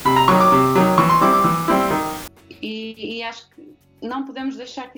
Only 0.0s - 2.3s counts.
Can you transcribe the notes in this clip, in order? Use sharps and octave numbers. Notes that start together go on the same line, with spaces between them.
C3 B5
A#5
D#3 F#3 C#6
D6
C3
D#3 F#3
E3 C#6
C6
G3 C4 E4 D6
D6
E3
G3 C4 E4
D#3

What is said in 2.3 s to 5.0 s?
E, e, acho que não podemos deixar que